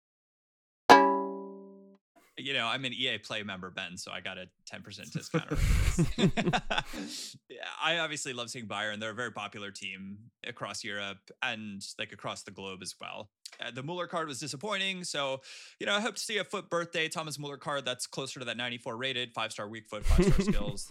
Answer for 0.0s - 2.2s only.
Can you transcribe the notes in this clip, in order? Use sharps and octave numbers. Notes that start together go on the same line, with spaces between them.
G3 C#4 E4